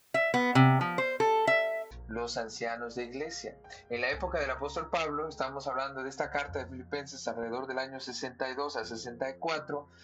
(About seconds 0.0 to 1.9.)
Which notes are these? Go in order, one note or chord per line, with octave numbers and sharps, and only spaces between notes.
E5
B3
C3
F3
C5
A4
E5